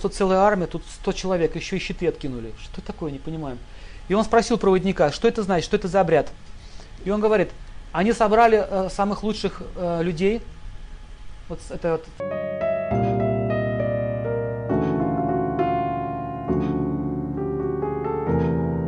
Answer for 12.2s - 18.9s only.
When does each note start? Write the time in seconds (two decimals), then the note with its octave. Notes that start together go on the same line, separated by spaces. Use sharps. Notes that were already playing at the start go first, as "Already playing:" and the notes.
Already playing: G2 D3 F#3 C#5
12.31 D#5
12.61 E5
12.90 C2 A#2 G3 F5
13.20 E5
13.50 D#5
13.80 D5
14.25 A#4
14.69 D2 C#3 E3 A3 F#4
15.00 F4
15.17 F4
15.29 F#4
15.59 F4
16.48 D2 C#3 F3 F#4
17.37 G4
17.60 F#4
17.82 G#4
18.04 A4
18.27 E2 C3 E3 A3 A#4